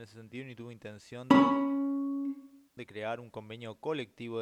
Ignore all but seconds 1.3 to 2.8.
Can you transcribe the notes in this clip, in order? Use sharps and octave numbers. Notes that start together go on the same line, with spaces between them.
C#4 B5